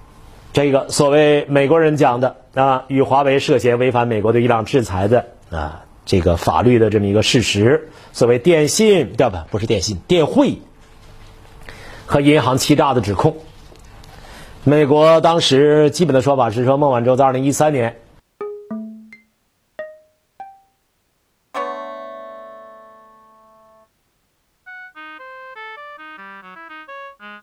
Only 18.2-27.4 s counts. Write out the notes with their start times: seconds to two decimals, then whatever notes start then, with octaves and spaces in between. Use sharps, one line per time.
18.41 G#4
18.71 A3
19.13 C7
19.79 D#5
20.40 G5
21.54 D3 A3 B3 C#5
24.67 F#5
24.96 D#4
25.19 C5
25.56 A4
25.77 D5
25.98 D#4
26.18 G3
26.42 F#3
26.56 E4
26.69 D#4
26.88 C#5
27.21 G#3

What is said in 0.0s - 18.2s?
这个所谓美国人讲的啊，与华为涉嫌违反美国对伊朗制裁的啊这个法律的这么一个事实，所谓电信对吧？不是电信，电汇和银行欺诈的指控。美国当时基本的说法是说，孟晚舟在二零一三年。